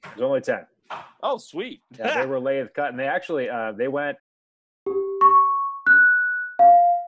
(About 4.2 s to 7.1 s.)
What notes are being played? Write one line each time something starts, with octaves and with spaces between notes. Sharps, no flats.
G4
C#6
F#6
F5